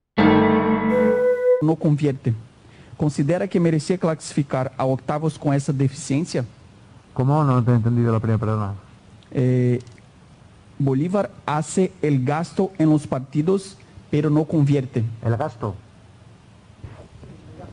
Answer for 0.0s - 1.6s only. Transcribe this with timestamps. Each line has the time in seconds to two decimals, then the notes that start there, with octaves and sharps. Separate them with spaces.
0.18 G1 D#3 A3
0.90 B4